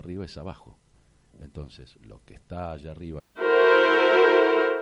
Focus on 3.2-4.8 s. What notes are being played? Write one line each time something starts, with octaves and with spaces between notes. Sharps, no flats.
E4 F#4 A4 A#4 C5